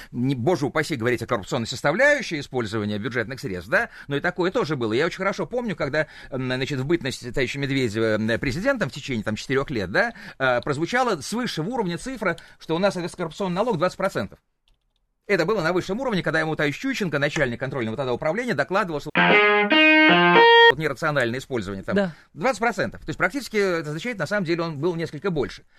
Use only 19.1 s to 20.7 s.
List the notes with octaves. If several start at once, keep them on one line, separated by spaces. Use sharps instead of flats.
F2
G#3
D#4
F3
A#4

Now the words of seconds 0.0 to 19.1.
Не, боже упаси говорить о коррупционной составляющей использования бюджетных средств, да? Но и такое тоже было. Я очень хорошо помню, когда, значит, в бытность товарища Медведева президентом в течение там четырех лет, да, э, прозвучала свыше в уровне цифра, что у нас коррупционный налог 20%. Это было на высшем уровне, когда ему Товарищ Чученко, начальник контрольного тогда управления, докладывал, что